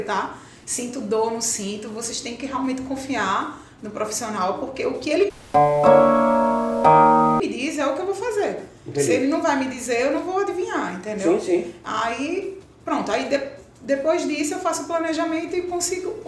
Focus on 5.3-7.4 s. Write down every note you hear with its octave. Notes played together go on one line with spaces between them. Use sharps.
D3
A#3 C#5 E5
D#3 A#3 D#4